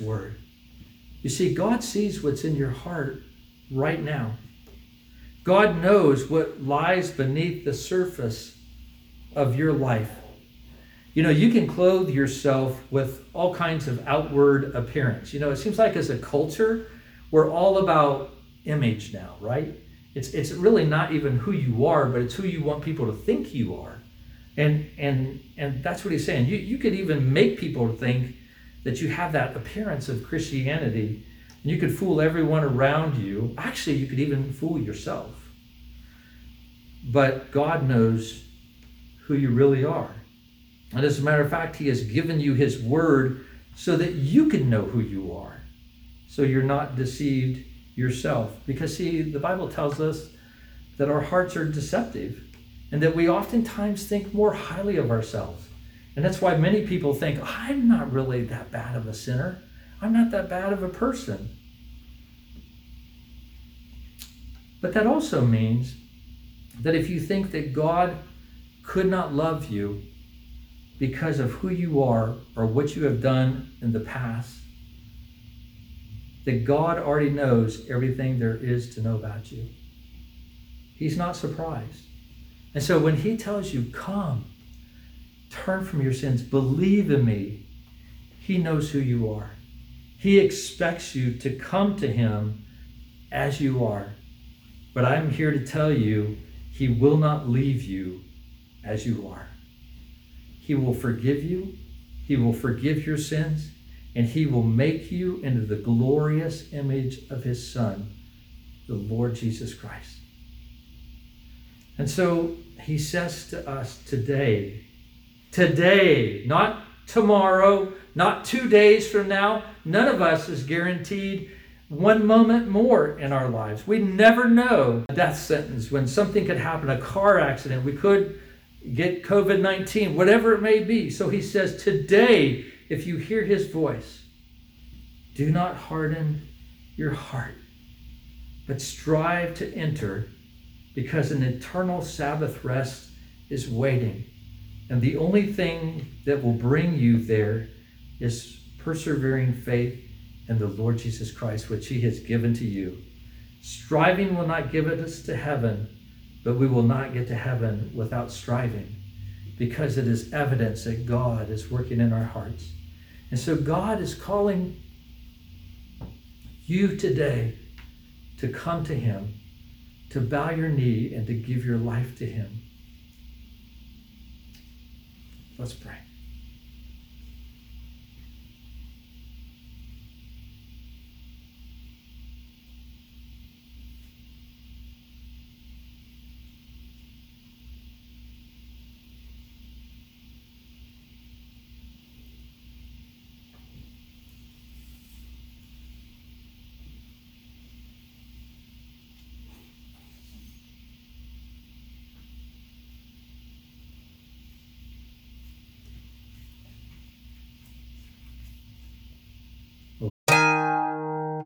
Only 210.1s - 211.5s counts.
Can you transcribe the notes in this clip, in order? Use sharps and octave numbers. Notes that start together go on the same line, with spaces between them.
D#3 G#5